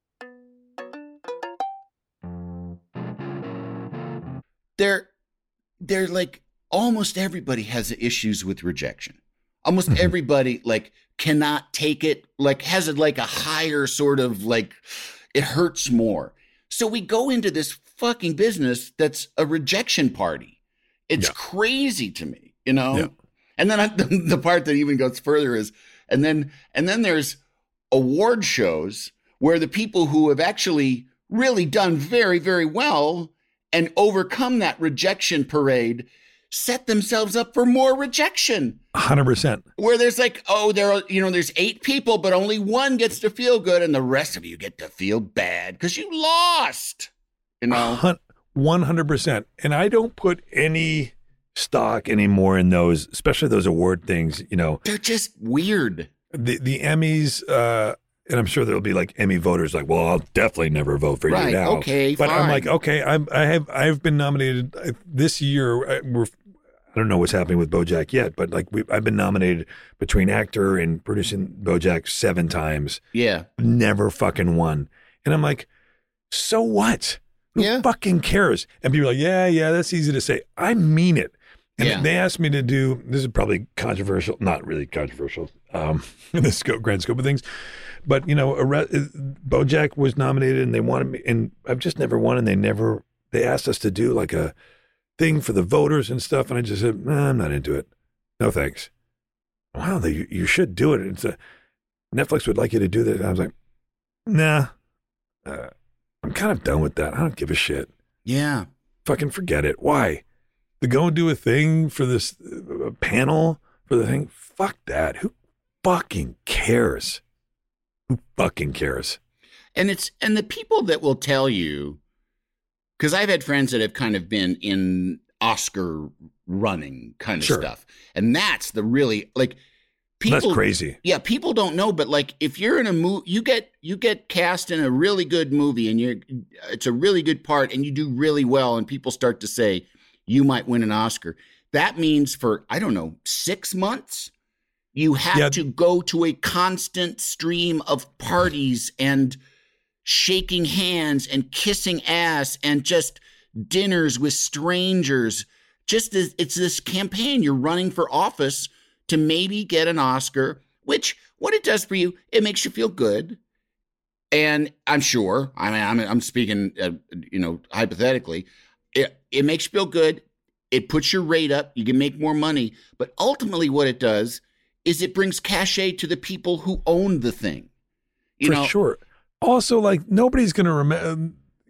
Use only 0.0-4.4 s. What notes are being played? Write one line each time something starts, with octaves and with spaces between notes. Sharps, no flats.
B3
F#3 B3 C#5
D4
F3 B4
F4 C#5 A#5
G5
F2
B2 F3 G#3 A3 D4 G#4
C#3 G3 A3 C#4 F4
A#2 C#3 F#3 C#4 E4 A#4
C#3 E3 A#3 F4 A4
E2 C3